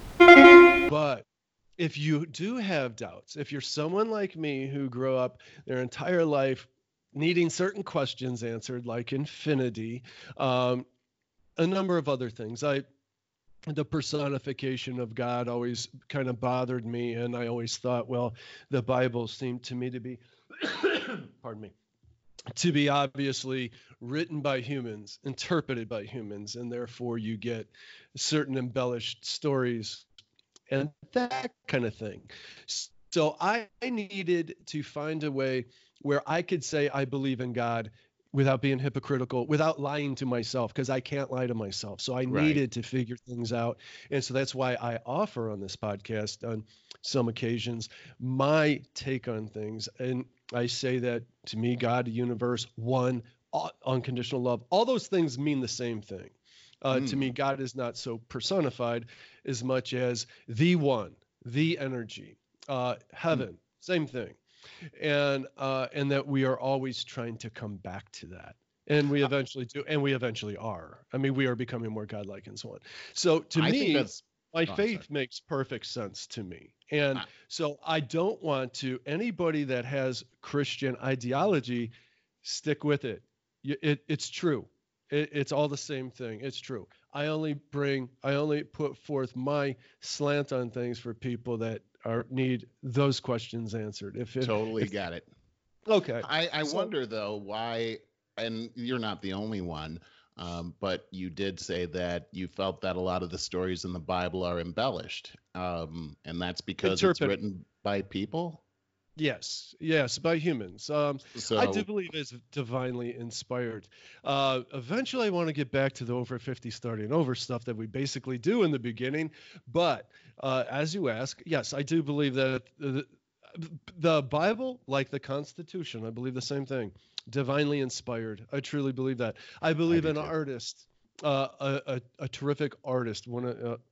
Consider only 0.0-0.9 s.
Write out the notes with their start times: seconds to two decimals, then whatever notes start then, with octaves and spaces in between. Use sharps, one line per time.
0.20 F4
0.28 F5
0.36 C#4
0.44 F4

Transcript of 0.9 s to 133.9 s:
But if you do have doubts, if you're someone like me who grew up their entire life needing certain questions answered, like infinity, um, a number of other things. I the personification of God always kind of bothered me, and I always thought, well, the Bible seemed to me to be, pardon me, to be obviously written by humans, interpreted by humans, and therefore you get certain embellished stories and that kind of thing. So I needed to find a way where I could say I believe in God without being hypocritical, without lying to myself, because I can't lie to myself. So I right. needed to figure things out. And so that's why I offer on this podcast on some occasions my take on things. And I say that to me, God, the universe, one, unconditional love, all those things mean the same thing. Uh, mm. To me, hmm. God is not so personified as much as the one, the energy, uh, heaven, mm. same thing and uh, and that we are always trying to come back to that. And we eventually do and we eventually are. I mean we are becoming more godlike and so on. So to I me my oh, faith sorry. makes perfect sense to me. And so i don't want to anybody that has christian ideology stick with it, it it's true. It, it's all the same thing. It's true. I only bring i only put forth my slant on things for people that are need those questions answered. If it, totally if, got it. Okay. I, I so, wonder though why, and you're not the only one, um, but you did say that you felt that a lot of the stories in the Bible are embellished, um, and that's because it's written by people. Yes, yes, by humans. Um, so, I do believe it's divinely inspired. Uh, eventually, I want to get back to the over 50 starting over stuff that we basically do in the beginning. But uh, as you ask, yes, I do believe that the, the Bible, like the Constitution, I believe the same thing, divinely inspired. I truly believe that. I believe I an too. artist, uh, a, a, a, terrific artist, one uh,